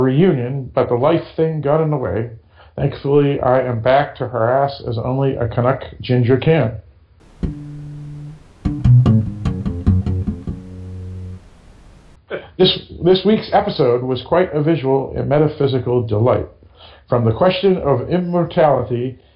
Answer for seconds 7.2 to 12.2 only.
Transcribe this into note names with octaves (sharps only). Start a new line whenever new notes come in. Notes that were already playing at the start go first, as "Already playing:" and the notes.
D3
D3
B2
A2
G#2
F#2
F2
F#2
F#2
F2
F#2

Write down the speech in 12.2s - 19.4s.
This, this week's episode was quite a visual and metaphysical delight. From the question of immortality